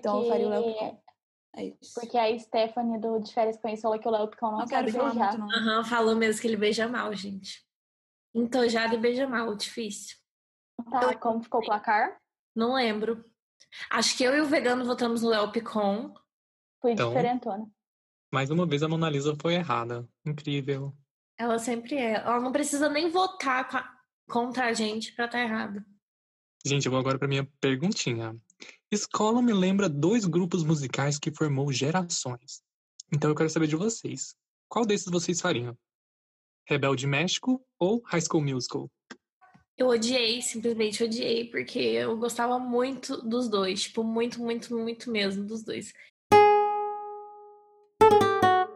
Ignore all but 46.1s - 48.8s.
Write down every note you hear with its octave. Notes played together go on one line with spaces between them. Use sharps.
G#4
A4
G#4
G4
F#4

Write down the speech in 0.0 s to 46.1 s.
Então eu faria o Léo Picon. É isso. Porque a Stephanie do De Férias com falou que o Léo Picon não, não sabe quero beijar. Aham, falou mesmo que ele beija mal, gente. Entojado e beija mal, difícil. Tá, como ficou o placar? Não lembro. Acho que eu e o vegano votamos no Léo Picon. Fui Então. diferentona. Mais uma vez a Mona Lisa foi errada. Incrível. Ela sempre é. Ela não precisa nem votar contra a gente pra estar errada. Gente, eu vou agora para minha perguntinha. Escola me lembra dois grupos musicais que formou gerações. Então eu quero saber de vocês. Qual desses vocês fariam? Rebelde México ou High School Musical? Eu odiei, simplesmente odiei, porque eu gostava muito dos dois. Tipo, muito, muito, muito mesmo dos dois.